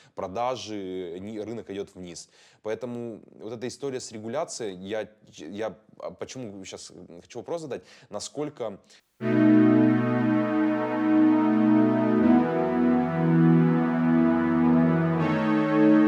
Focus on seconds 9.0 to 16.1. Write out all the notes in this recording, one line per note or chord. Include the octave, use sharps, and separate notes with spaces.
B2 A3 D#4
F#2 E3 B3
D#3 A3 D#4 A4 C#5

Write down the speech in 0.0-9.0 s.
продажи, рынок идет вниз. Поэтому вот эта история с регуляцией, я, я а почему сейчас хочу вопрос задать, насколько